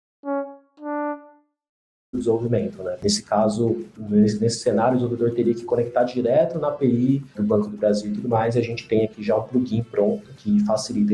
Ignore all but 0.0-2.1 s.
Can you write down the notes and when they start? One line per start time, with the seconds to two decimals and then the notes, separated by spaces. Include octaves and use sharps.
0.26 C#4
0.80 D4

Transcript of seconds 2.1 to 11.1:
o desenvolvimento, né? Nesse caso, nesse, nesse cenário, o desenvolvedor teria que conectar direto na API do Banco do Brasil e tudo mais, a gente tem aqui já um plugin pronto que facilita